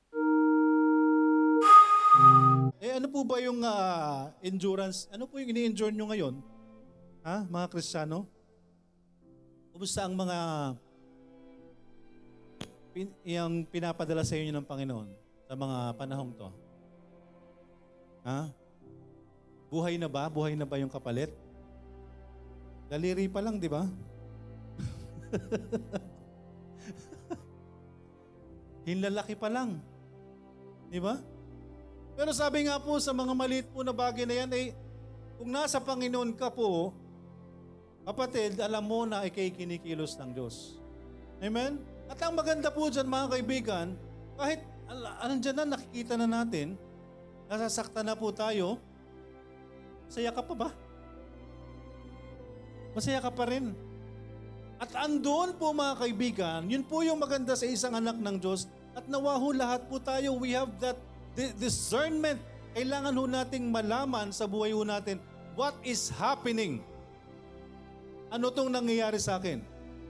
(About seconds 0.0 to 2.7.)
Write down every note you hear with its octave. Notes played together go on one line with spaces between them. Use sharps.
D#4 A#4
D#6
C3 D#3 C4